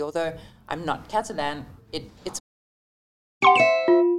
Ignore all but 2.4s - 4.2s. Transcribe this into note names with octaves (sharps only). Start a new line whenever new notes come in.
G4 F#5 C6 C#7
C5 E5 C#7 E7
F4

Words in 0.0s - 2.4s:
although I'm not Catalan, it, it's